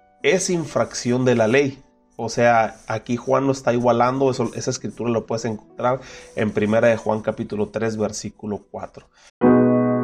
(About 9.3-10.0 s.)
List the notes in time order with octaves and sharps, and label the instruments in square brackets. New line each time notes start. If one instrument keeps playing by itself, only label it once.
[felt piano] B2 G#3 D#4 F#4 B4